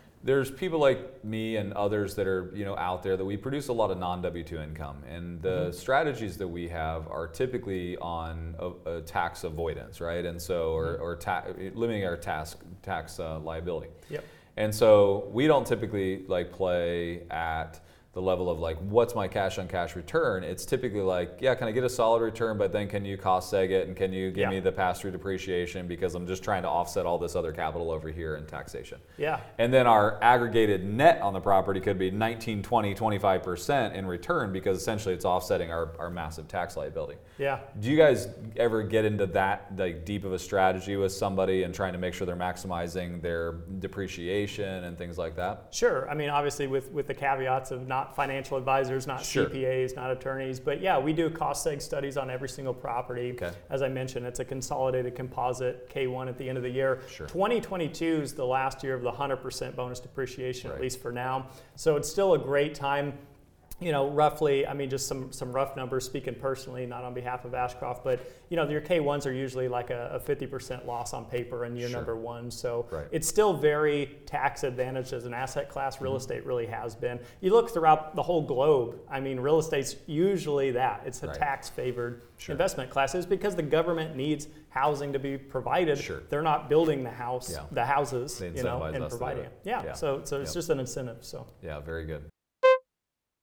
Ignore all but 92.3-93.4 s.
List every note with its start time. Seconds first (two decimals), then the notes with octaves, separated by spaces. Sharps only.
92.64 C5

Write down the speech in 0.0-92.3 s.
there's people like me and others that are you know out there that we produce a lot of non W two income, and the mm-hmm. strategies that we have are typically on a, a tax avoidance, right? And so or, mm-hmm. or ta- limiting our tax tax uh, liability. Yep. And so we don't typically like play at the level of like what's my cash on cash return? It's typically like yeah can i get a solid return but then can you cost seg it? And can you give yeah. me the pass through depreciation? Because i'm just trying to offset all this other capital over here in taxation. Yeah. And then our aggregated net on the property could be 19 20 25% in return because essentially it's offsetting our, our massive tax liability. Yeah. Do you guys ever get into that like deep of a strategy with somebody and trying to make sure they're maximizing their depreciation and things like that? Sure. I mean obviously with with the caveats of not financial advisors, not sure. CPAs, not attorneys. But yeah, we do cost seg studies on every single property. Okay. As I mentioned, it's a consolidated composite K1 at the end of the year. Sure. 2022 is the last year of the 100% bonus depreciation, right. at least for now. So it's still a great time you know, roughly, I mean, just some, some rough numbers speaking personally, not on behalf of Ashcroft, but, you know, your K1s are usually like a, a 50% loss on paper in year sure. number one. So right. it's still very tax advantaged as an asset class. Real mm-hmm. estate really has been. You look throughout the whole globe, I mean, real estate's usually that. It's a right. tax favored sure. investment class. It's because the government needs housing to be provided, Sure. they're not building the house, Yeah. the houses, you know, and us to do providing it. Yeah. Yeah. So so it's Yep. just an incentive. So Yeah, very good.